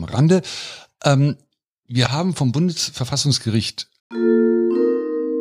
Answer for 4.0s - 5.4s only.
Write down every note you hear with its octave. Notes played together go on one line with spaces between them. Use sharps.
A#3 F4 A4
C4 D#4 A#4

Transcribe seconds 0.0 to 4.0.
Rande. Ähm, wir haben vom Bundesverfassungsgericht